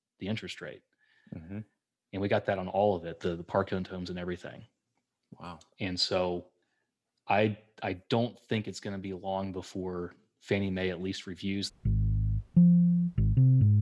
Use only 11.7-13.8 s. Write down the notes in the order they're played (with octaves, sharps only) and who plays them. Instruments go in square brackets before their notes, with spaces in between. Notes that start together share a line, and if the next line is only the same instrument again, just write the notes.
[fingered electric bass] G#1
F3
G#1
C3
G#2